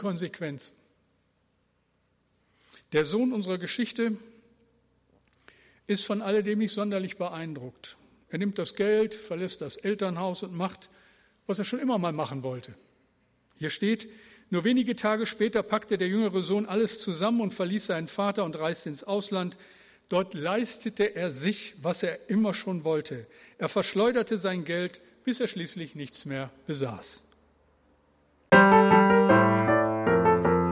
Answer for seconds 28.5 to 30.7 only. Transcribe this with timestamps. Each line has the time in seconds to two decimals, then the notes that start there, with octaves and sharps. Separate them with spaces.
28.52 G3 C5
28.72 A4
28.90 G3 A4
29.10 A#4
29.29 A2 C5
29.68 A2 D5
30.07 F2 A#4
30.25 A4
30.44 F2 A#4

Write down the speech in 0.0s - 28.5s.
Konsequenzen. Der Sohn unserer Geschichte ist von alledem nicht sonderlich beeindruckt. Er nimmt das Geld, verlässt das Elternhaus und macht, was er schon immer mal machen wollte. Hier steht, nur wenige Tage später packte der jüngere Sohn alles zusammen und verließ seinen Vater und reiste ins Ausland. Dort leistete er sich, was er immer schon wollte. Er verschleuderte sein Geld, bis er schließlich nichts mehr besaß.